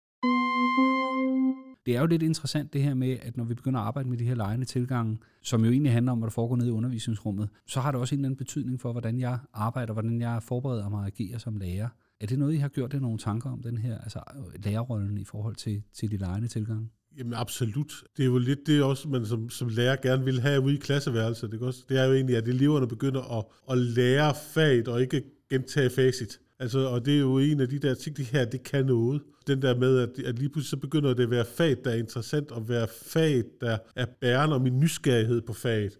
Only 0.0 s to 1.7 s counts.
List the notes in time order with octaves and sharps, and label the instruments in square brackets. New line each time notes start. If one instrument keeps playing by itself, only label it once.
[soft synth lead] B3 [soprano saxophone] C6
[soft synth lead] C4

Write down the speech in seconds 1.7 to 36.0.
Det er jo lidt interessant det her med, at når vi begynder at arbejde med de her lejende tilgange, som jo egentlig handler om, hvad der foregår nede i undervisningsrummet, så har det også en eller anden betydning for, hvordan jeg arbejder, hvordan jeg forbereder mig og agerer som lærer. Er det noget, I har gjort det nogle tanker om, den her altså lærerrollen i forhold til, til de lejende tilgange? Jamen absolut. Det er jo lidt det også, man som, som lærer gerne vil have ude i klasseværelset. Det, også, det er jo egentlig, at eleverne begynder at, at lære faget og ikke gentage facit. Altså, og det er jo en af de der ting, det her, det kan noget. Den der med, at, at lige pludselig så begynder det at være fag, der er interessant, og være fag, der er bærende om min nysgerrighed på faget.